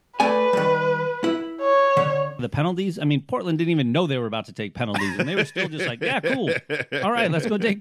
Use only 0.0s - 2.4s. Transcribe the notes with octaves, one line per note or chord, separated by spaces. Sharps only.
A3 B4 D5 G#5
D#3 G3
E4
C#5
D3